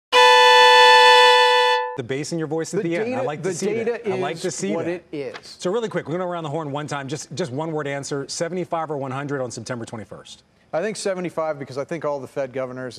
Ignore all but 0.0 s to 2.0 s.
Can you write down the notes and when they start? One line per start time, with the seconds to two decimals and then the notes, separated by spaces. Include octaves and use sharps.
0.12 B4 A5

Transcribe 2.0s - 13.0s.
the bass in your voice at The the, end. I like to the see data that. I like to see what that. it is. So really quick, we're going to around the horn one time. Just just one word answer: 75 or 100 on September 21st. I think 75 because I think all the Fed governors